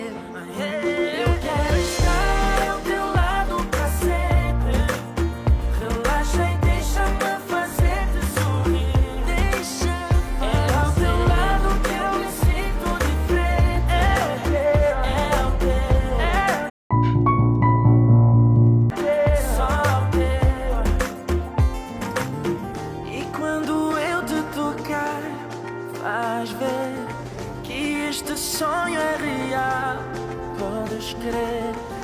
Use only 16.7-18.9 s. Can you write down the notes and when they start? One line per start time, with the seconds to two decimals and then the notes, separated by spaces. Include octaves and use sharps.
16.91 A#1 B5
17.15 A#1
17.26 C#6
17.38 A#1
17.61 A#1 B5
17.85 A#1
18.08 A#2
18.33 A#1
18.56 A#1